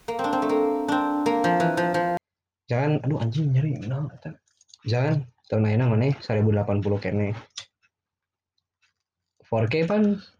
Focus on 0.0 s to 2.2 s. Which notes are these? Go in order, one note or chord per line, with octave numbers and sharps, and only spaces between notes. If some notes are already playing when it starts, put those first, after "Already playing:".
A#3
C4
D4
C4
A3
A#3
C4 D4
A#3
F3
E3
F3
F3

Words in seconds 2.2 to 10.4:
jangan aduh anjing nyeri nah jangan tahun ayeuna mana 1080 kene. 4K pan